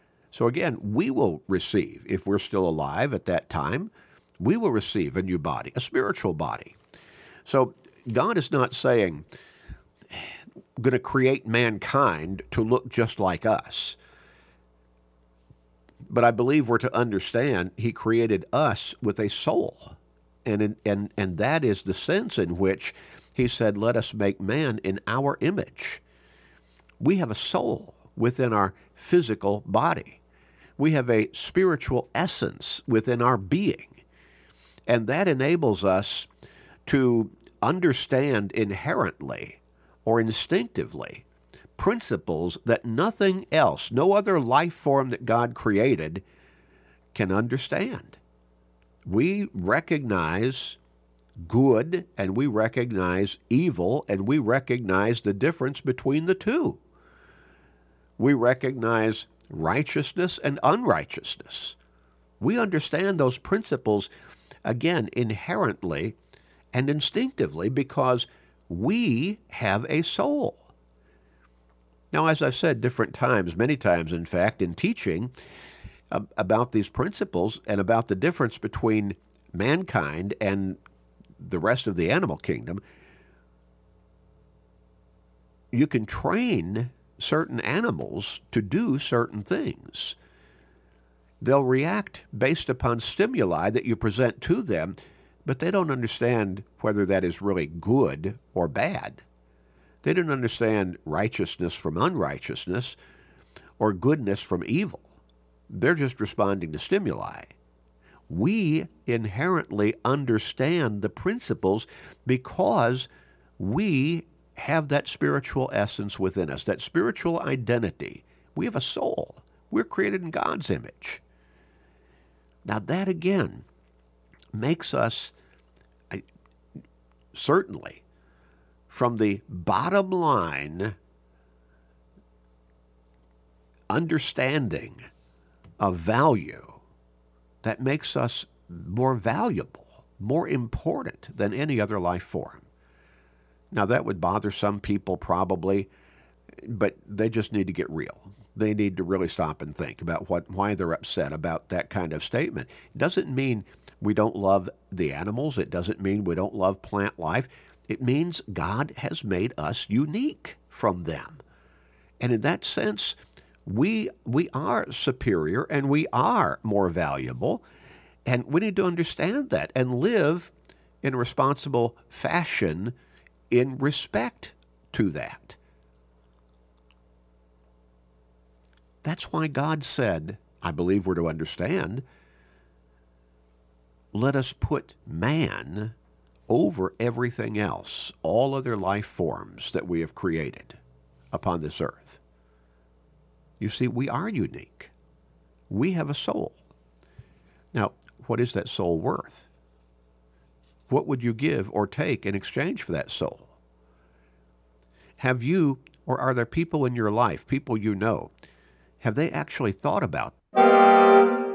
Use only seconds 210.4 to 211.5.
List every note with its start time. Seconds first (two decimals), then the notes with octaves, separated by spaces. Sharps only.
210.56 G3 A#3 B3 G4 C5 D#5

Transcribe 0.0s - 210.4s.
So again, we will receive, if we're still alive at that time, we will receive a new body, a spiritual body. So God is not saying, going to create mankind to look just like us. But I believe we're to understand He created us with a soul. And, and, and that is the sense in which He said, Let us make man in our image. We have a soul within our physical body we have a spiritual essence within our being. And that enables us to understand inherently or instinctively principles that nothing else, no other life form that God created, can understand. We recognize good and we recognize evil and we recognize the difference between the two. We recognize righteousness and unrighteousness. We understand those principles, again, inherently and instinctively because we have a soul. Now, as I've said different times, many times in fact, in teaching about these principles and about the difference between mankind and the rest of the animal kingdom, you can train certain animals to do certain things. They'll react based upon stimuli that you present to them, but they don't understand whether that is really good or bad. They don't understand righteousness from unrighteousness or goodness from evil. They're just responding to stimuli. we inherently understand the principles because we have that spiritual essence within us, that spiritual identity. We have a soul. We're created in God's image. Now, that again makes us certainly from the bottom line understanding of value that makes us more valuable, more important than any other life form. Now, that would bother some people probably, but they just need to get real. They need to really stop and think about what, why they're upset about that kind of statement. It doesn't mean we don't love the animals. It doesn't mean we don't love plant life. It means God has made us unique from them. And in that sense, we, we are superior and we are more valuable. And we need to understand that and live in a responsible fashion in respect to that. That's why God said, I believe we're to understand, let us put man over everything else, all other life forms that we have created upon this earth. You see, we are unique. We have a soul. Now, what is that soul worth? What would you give or take in exchange for that soul? Have you, or are there people in your life, people you know, have they actually thought about